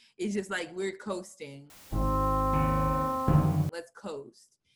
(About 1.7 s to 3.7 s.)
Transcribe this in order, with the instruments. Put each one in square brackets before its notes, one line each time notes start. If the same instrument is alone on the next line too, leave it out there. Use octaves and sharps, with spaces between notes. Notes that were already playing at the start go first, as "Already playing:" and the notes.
[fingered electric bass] G#1 [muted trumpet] C4
[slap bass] D#2 C#3
[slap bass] F#2 F3 F#3 [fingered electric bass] D3 D#3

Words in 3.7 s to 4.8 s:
Let's coast.